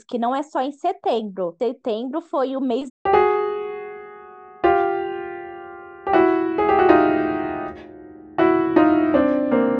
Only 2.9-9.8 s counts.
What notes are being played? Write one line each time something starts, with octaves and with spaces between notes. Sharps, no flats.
G4
F#4 G#4
F4 G4
G4
E4 F#4
G#4
G4
F#4
D#4 F4
E4 F#4
D#4 F4
C4 D4
A#3 C4